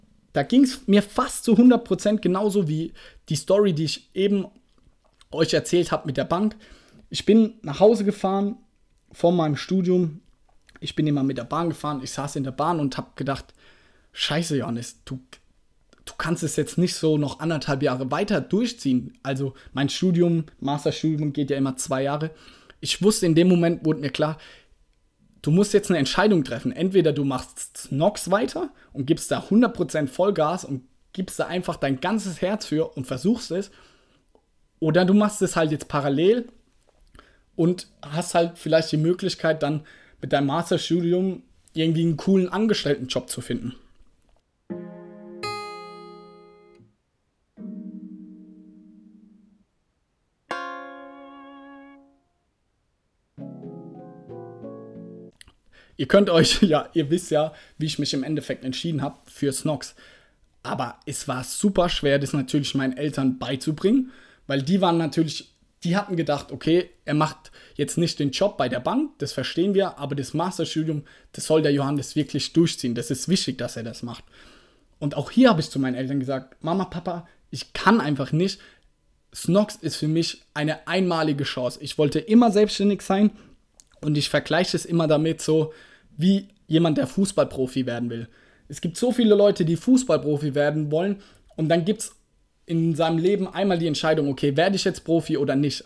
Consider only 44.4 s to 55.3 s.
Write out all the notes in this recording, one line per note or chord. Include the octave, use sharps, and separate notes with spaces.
F3 G#3
G#4
F#3 G3 A3 A#3 D#4
C#4 F4 C5 C#5
C#3 F3 G#3 B3 C#4 E5
E3 F3 C4 G#4
C5 F#5
A#2 F4 G4 B4
A3 C#4 C#5
F3 A3 C#4